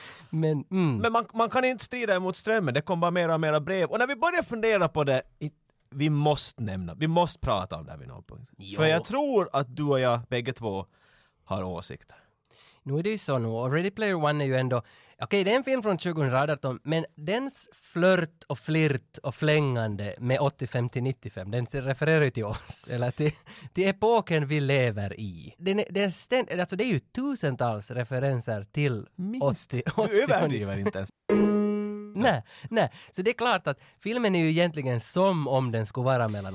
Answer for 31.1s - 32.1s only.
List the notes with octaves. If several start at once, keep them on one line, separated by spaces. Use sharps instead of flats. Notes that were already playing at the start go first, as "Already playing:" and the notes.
G#3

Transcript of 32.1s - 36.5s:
Nej, nej. Så det är klart att filmen är ju egentligen som om den skulle vara mellan